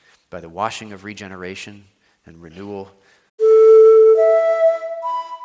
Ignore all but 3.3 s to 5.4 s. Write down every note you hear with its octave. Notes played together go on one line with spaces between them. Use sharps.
A4
E5
B5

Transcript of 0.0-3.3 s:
by the washing of regeneration and renewal